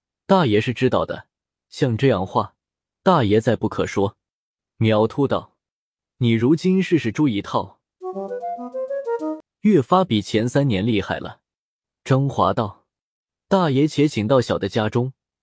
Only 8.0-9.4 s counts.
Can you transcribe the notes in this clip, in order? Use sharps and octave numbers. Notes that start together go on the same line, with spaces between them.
F#4
G3
B4
F5
B3
C5
C#5
A#4
D#4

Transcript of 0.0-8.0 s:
大爷是知道的，像这样话，大爷再不可说。苗秃道：“你如今试试猪一套，